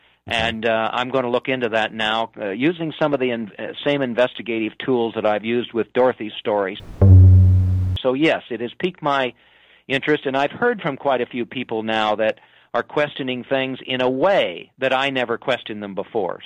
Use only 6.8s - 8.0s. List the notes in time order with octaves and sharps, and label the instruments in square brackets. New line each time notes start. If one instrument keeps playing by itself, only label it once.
[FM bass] G2
F#2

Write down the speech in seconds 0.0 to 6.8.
and uh, I'm going to look into that now uh, using some of the in, uh, same investigative tools that I've used with Dorothy's story.